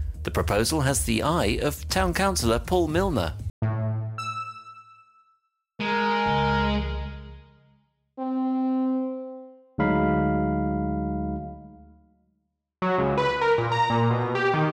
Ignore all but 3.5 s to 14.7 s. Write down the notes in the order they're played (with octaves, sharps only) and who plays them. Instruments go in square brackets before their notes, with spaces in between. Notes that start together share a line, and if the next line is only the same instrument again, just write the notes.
[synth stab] A2
E6
[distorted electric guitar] G#3 [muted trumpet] A#4
[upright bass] C#2
[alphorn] C4
[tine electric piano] D2 F#3 G#3 D#4 F5 B5
[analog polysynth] F#3
C#2
B4
A#4
A#2
A#5
A#2
B2
G4
D#3